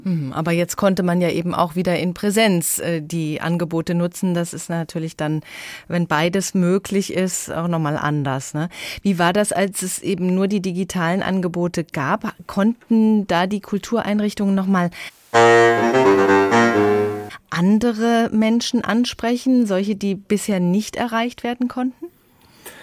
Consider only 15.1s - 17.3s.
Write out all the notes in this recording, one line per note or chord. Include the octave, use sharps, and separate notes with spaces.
A#2
G#2
A#2
C3
G2
G2
G2
A#2
G#2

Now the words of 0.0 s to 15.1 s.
Mhm, aber jetzt konnte man ja eben auch wieder in Präsenz äh, die Angebote nutzen. Das ist natürlich dann, wenn beides möglich ist, auch nochmal anders. Ne? Wie war das, als es eben nur die digitalen Angebote gab? Konnten da die Kultureinrichtungen nochmal